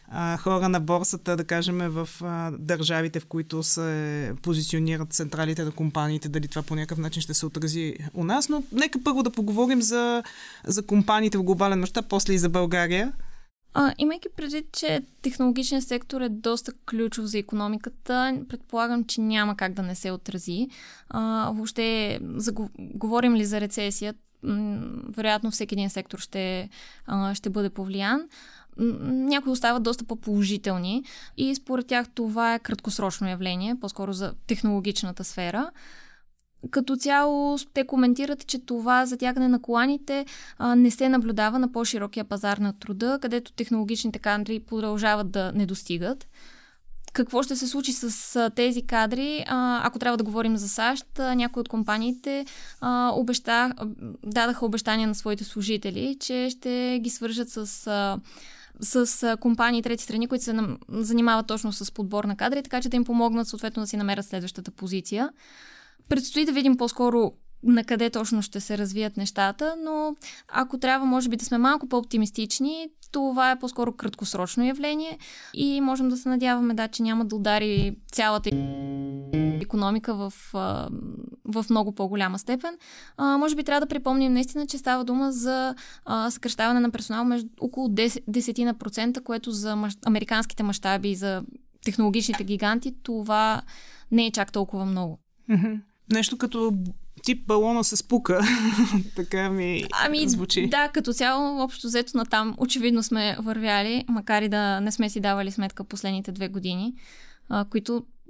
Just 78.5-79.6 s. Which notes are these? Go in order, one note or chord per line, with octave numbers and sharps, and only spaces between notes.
C#3
D#3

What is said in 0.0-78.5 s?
а, хора на борсата, да кажем, в а, държавите, в които се позиционират централите на компаниите, дали това по някакъв начин ще се отрази у нас, но нека първо да поговорим за, за компаниите в глобален мащаб, после и за България. А, имайки предвид, че технологичният сектор е доста ключов за економиката, предполагам, че няма как да не се отрази. А, въобще, говорим ли за рецесия, вероятно всеки един сектор ще, ще бъде повлиян. Някои остават доста по-положителни и според тях това е краткосрочно явление, по-скоро за технологичната сфера. Като цяло те коментират, че това затягане на коланите а, не се наблюдава на по-широкия пазар на труда, където технологичните кадри продължават да не достигат. Какво ще се случи с а, тези кадри? А, ако трябва да говорим за САЩ, а, някои от компаниите а, обеща, дадаха обещания на своите служители, че ще ги свържат с. А, с компании трети страни, които се занимават точно с подбор на кадри, така че да им помогнат съответно да си намерят следващата позиция. Предстои да видим по-скоро на къде точно ще се развият нещата, но ако трябва, може би да сме малко по-оптимистични, това е по-скоро краткосрочно явление и можем да се надяваме, да, че няма да удари цялата